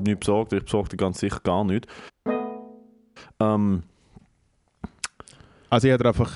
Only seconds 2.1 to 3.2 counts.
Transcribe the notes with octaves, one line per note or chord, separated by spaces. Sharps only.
A3 B3 D#5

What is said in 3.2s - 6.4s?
Ähm, Also ich habe einfach